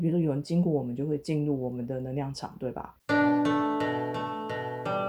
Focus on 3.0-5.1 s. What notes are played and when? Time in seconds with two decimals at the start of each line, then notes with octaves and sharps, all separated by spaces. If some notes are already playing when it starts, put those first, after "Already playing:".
3.09 B2 D4
3.45 A3
3.80 B2
4.14 A3
4.49 B2
4.85 G3